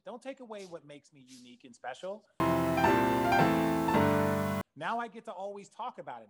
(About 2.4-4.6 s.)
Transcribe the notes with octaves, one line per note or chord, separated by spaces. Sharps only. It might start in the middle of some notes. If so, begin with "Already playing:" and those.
Already playing: F2 C3 E3 C6
G5
C2 A#2 G3 C4 A5
F5
G5
E2 E3 A3 C4 A5
A5
G2 D3 A3 D4 A#5